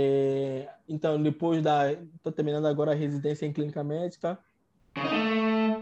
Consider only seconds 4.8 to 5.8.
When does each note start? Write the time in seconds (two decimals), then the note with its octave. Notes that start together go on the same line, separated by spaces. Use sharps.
4.97 C#3
5.04 D#4
5.12 A3